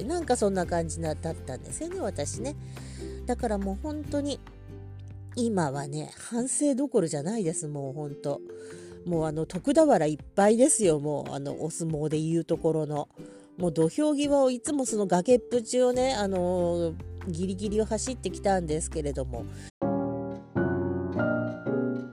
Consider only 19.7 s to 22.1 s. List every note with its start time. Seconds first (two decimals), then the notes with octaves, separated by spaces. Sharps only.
19.82 D#1 G3 C#4 C#5 F5
20.55 C2 F#2 F3 F#3 F4 F#6
21.15 A#1 A#3 D4 D5 D#5 F6
21.66 B2 A3 B3 C#4 G4 G#4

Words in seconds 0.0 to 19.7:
なんかそんな感じだったんですよね私ね。だからもう本当に今はね反省どころじゃないです。もう本当。もうあの徳俵いっぱいですよ。もうあのお相撲でいうところの。もう土俵際をいつもその崖っぷちをねあのギリギリを走ってきたんですけれども